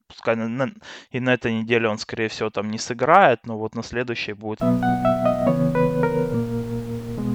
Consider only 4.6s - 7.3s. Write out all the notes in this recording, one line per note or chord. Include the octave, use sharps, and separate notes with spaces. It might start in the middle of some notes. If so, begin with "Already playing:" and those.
B2 F#3 B3 E5
F#5
E5
D#5
C#3 E3 B3 C#5
B4
A#4
A#2 A#3
B2 G#3 B3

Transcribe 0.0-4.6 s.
Пускай на, на, и на этой неделе он, скорее всего, там не сыграет, но вот на следующей будет